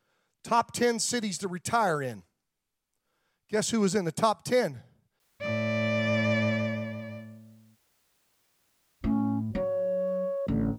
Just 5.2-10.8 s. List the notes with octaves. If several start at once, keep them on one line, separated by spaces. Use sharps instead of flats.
A2 D5
A2 C#4
F#3 C#5
A1 D3